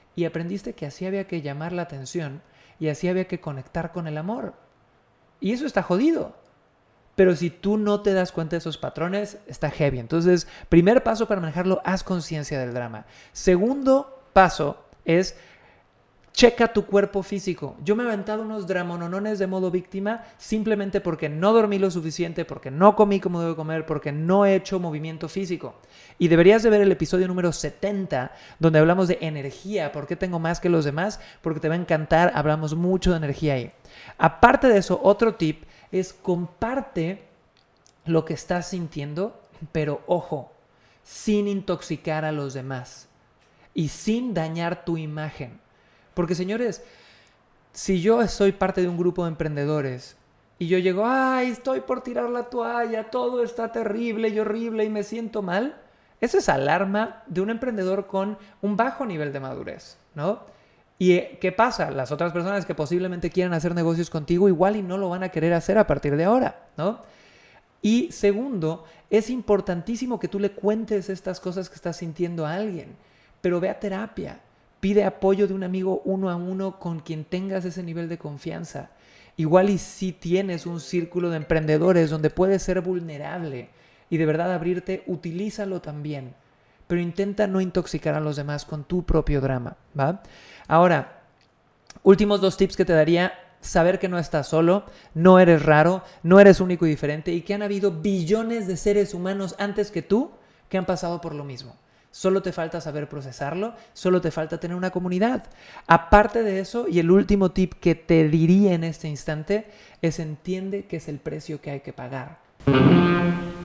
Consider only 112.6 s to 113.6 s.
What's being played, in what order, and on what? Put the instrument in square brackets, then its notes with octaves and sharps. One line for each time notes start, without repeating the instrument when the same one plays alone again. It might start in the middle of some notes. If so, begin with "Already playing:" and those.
[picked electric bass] C#3
C3
F#2
D3
F3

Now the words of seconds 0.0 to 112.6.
Y aprendiste que así había que llamar la atención y así había que conectar con el amor. Y eso está jodido. Pero si tú no te das cuenta de esos patrones, está heavy. Entonces, primer paso para manejarlo, haz conciencia del drama. Segundo paso es Checa tu cuerpo físico. Yo me he aventado unos dramononones de modo víctima simplemente porque no dormí lo suficiente, porque no comí como debo comer, porque no he hecho movimiento físico. Y deberías de ver el episodio número 70, donde hablamos de energía. ¿Por qué tengo más que los demás? Porque te va a encantar. Hablamos mucho de energía ahí. Aparte de eso, otro tip es comparte lo que estás sintiendo, pero ojo, sin intoxicar a los demás y sin dañar tu imagen. Porque señores, si yo soy parte de un grupo de emprendedores y yo llego, ay, estoy por tirar la toalla, todo está terrible y horrible y me siento mal, eso es alarma de un emprendedor con un bajo nivel de madurez, ¿no? ¿Y eh, qué pasa? Las otras personas que posiblemente quieran hacer negocios contigo igual y no lo van a querer hacer a partir de ahora, ¿no? Y segundo, es importantísimo que tú le cuentes estas cosas que estás sintiendo a alguien, pero ve a terapia, Pide apoyo de un amigo uno a uno con quien tengas ese nivel de confianza. Igual y si tienes un círculo de emprendedores donde puedes ser vulnerable y de verdad abrirte, utilízalo también. Pero intenta no intoxicar a los demás con tu propio drama, ¿va? Ahora, últimos dos tips que te daría saber que no estás solo, no eres raro, no eres único y diferente y que han habido billones de seres humanos antes que tú que han pasado por lo mismo. Solo te falta saber procesarlo, solo te falta tener una comunidad. Aparte de eso, y el último tip que te diría en este instante es entiende que es el precio que hay que pagar.